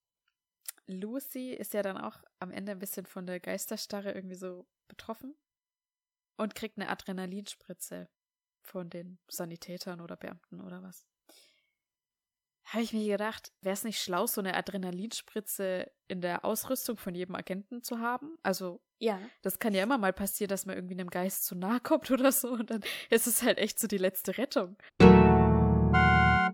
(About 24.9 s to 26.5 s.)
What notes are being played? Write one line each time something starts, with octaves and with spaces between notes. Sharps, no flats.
D#2 A#2 E3 F#3 A3 F#4 A#4 E5
F#5 C6 F6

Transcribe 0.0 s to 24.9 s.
Lucy ist ja dann auch am Ende ein bisschen von der Geisterstarre irgendwie so betroffen und kriegt eine Adrenalinspritze von den Sanitätern oder Beamten oder was. Habe ich mir gedacht, wäre es nicht schlau, so eine Adrenalinspritze in der Ausrüstung von jedem Agenten zu haben? Also, Ja. das kann ja immer mal passieren, dass man irgendwie einem Geist zu nahe kommt oder so und dann ist es halt echt so die letzte Rettung.